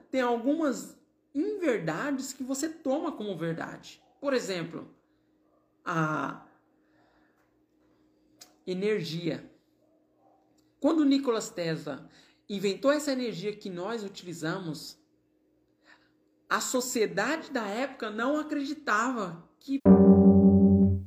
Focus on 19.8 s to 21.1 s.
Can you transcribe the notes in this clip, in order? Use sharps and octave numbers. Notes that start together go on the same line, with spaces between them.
F#2 G3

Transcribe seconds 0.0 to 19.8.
tem algumas inverdades que você toma como verdade. Por exemplo, a energia. Quando Nikola Tesla inventou essa energia que nós utilizamos, a sociedade da época não acreditava que